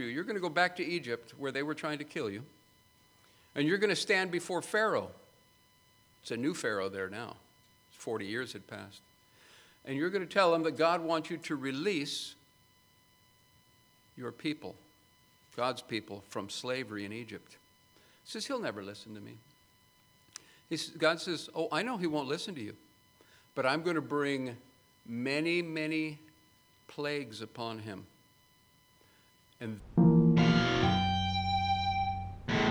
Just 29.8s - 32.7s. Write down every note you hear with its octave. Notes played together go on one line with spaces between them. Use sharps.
E3 F3 A#3
B2 F5
F#2 G5
E2 A2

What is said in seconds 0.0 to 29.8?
you. You're going to go back to Egypt where they were trying to kill you, and you're going to stand before Pharaoh. It's a new Pharaoh there now. 40 years had passed. And you're going to tell him that God wants you to release your people, God's people, from slavery in Egypt. He says, He'll never listen to me. Says, God says, Oh, I know He won't listen to you, but I'm going to bring many, many plagues upon him. And